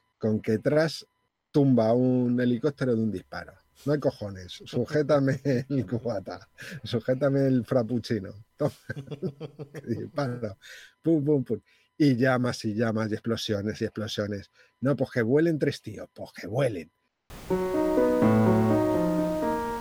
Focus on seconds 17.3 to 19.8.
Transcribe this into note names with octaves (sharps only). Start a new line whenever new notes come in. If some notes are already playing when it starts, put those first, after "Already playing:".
F#3
D#4
B3
A2
F#3
D#4
F3
D#4
A#3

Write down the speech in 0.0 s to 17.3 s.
con que tras tumba un helicóptero de un disparo. No hay cojones. Sujétame el cubata. Sujétame el frappuccino. Disparo. Pum, pum, pum y llamas y llamas y explosiones y explosiones. No, pues que vuelen tres tíos, pues que vuelen.